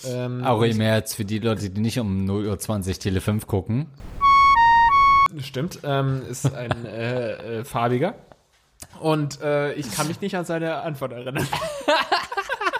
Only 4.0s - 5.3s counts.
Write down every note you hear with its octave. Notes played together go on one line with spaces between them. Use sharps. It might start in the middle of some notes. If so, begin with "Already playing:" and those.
C#6
A#5
C#6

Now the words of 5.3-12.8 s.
Stimmt, ähm, ist ein äh, äh, farbiger. Und äh, ich kann mich nicht an seine Antwort erinnern.